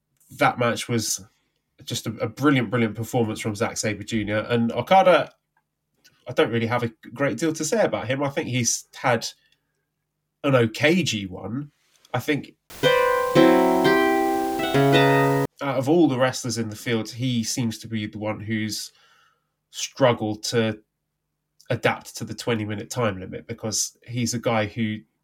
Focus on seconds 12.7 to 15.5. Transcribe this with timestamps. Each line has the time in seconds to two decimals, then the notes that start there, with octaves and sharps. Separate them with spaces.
12.83 B4 C5 D5 G5
13.35 F#3 C4 E4
13.84 G4 G5 C6
14.59 E5 F#5
14.74 C#3
14.93 B4 D#5 A5 A#5